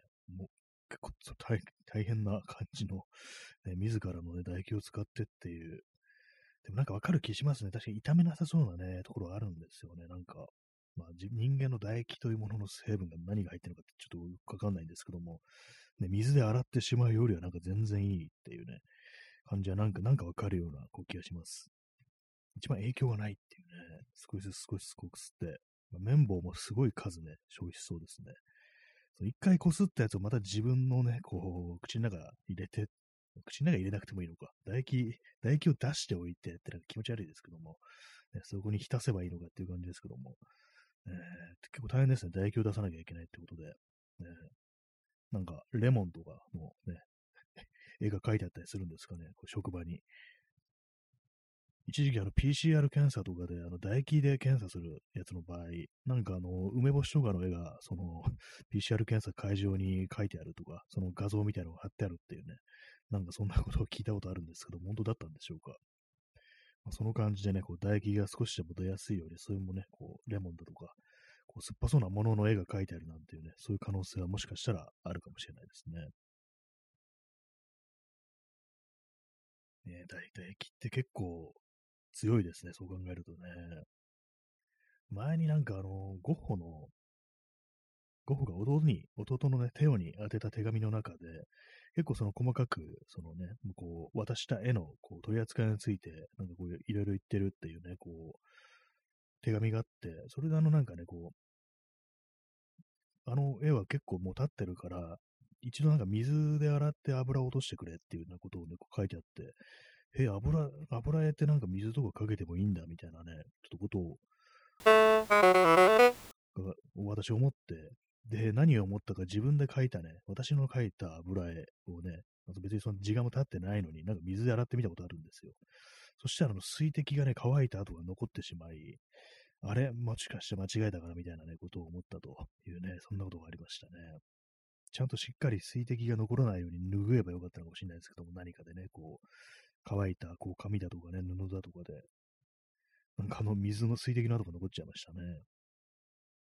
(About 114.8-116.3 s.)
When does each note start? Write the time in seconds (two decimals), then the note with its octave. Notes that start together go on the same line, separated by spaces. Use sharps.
114.86 A3
115.30 G#3
115.42 F#3
115.54 F#3
115.64 E3
115.77 F#3
115.88 A3
115.98 B3